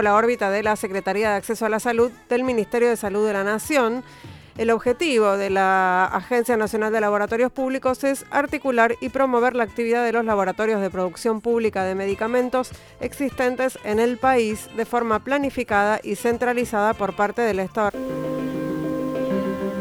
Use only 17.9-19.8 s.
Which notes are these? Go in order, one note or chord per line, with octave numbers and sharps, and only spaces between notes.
C4
D#3
C4
C4
D#3
D#3
C4
C4
C4
G3
G3
G3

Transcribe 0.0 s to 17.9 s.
la órbita de la Secretaría de Acceso a la Salud del Ministerio de Salud de la Nación. El objetivo de la Agencia Nacional de Laboratorios Públicos es articular y promover la actividad de los laboratorios de producción pública de medicamentos existentes en el país de forma planificada y centralizada por parte del Estado